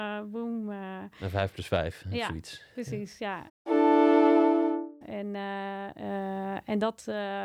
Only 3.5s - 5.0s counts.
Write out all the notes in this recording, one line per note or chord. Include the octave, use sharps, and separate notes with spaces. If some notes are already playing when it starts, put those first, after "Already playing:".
D4 E4 A4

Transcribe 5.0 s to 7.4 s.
En, eh, eh, en dat,